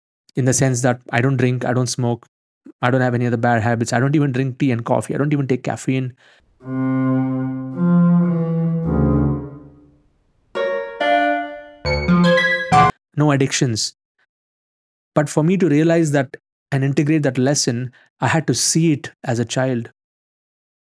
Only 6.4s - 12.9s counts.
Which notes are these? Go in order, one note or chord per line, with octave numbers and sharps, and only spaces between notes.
C3
F3
E3
D2 C#3
A#4 C#5
D4 F5
D2 C#7
F3
C5 G#6
G#6 B6
C#2 A#2 E3 F#5 C6 D6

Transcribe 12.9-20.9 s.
no addictions. But for me to realize that and integrate that lesson i had to see it as a child